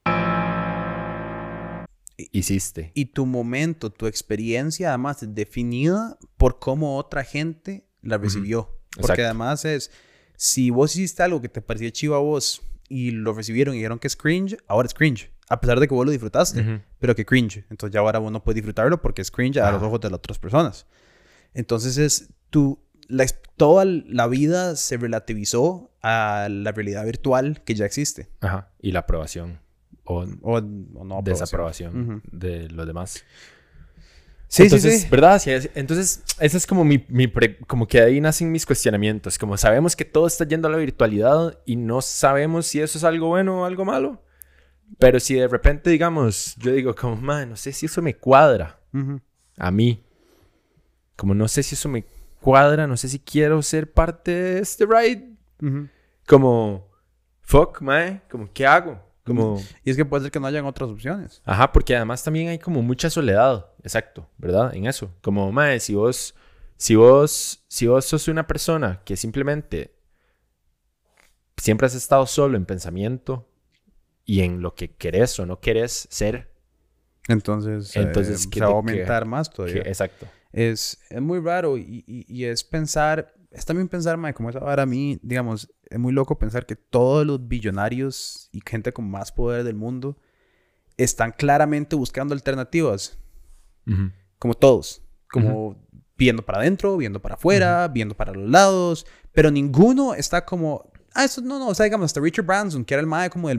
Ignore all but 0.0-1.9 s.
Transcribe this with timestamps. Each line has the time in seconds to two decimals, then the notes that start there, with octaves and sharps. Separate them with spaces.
0.06 A1 F3 G#5 E6 D7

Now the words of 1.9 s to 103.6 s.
hiciste. Y tu momento, tu experiencia, además, es definida por cómo otra gente la recibió. Porque además es, si vos hiciste algo que te parecía chivo a vos y lo recibieron y dijeron que es cringe, ahora es cringe. A pesar de que vos lo disfrutaste, pero que cringe. Entonces ya ahora vos no puedes disfrutarlo porque es cringe a los Ajá. ojos de las otras personas. Entonces es tu, la, toda la vida se relativizó a la realidad virtual que ya existe. Ajá. Y la aprobación. O O, o no aprobación. desaprobación Ujú. de los demás. Sí, Entonces, sí, sí. ¿verdad? Entonces, ese es como mi, mi pre- como que ahí nacen mis cuestionamientos. Como sabemos que todo está yendo a la virtualidad y no sabemos si eso es algo bueno o algo malo. Pero si de repente, digamos, yo digo como, man, no sé si eso me cuadra Ujú. a mí. Como no sé si eso me cuadra, no sé si quiero ser parte de este ride. Como, fuck, mae, como, ¿qué hago? Como... Y es que puede ser que no hayan otras opciones. Ajá, porque además también hay como mucha soledad, exacto, ¿verdad? En eso. Como, mae, si vos, si vos, si vos sos una persona que simplemente siempre has estado solo en pensamiento y en lo que querés o no querés ser, Entonces, Entonces, eh, ¿qué se va a aumentar más que- todavía. exacto. Es, es muy raro y, y- y es pensar, es también pensar, mae, como es ahora a mí, digamos, es muy loco pensar que todos los billonarios y gente con más poder del mundo están claramente buscando alternativas, como todos, como viendo para adentro, viendo para afuera, viendo para los lados, pero ninguno está como, ah, eso no, no, o sea, digamos, hasta Richard Branson, que era el mae como del